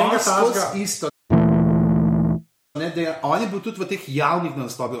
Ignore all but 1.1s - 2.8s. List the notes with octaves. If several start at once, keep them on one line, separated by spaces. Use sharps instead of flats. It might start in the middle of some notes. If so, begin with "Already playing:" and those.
D2 A#2 E3 A3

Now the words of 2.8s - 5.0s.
Ne, deja, on je bil tudi v teh javnih nastopih.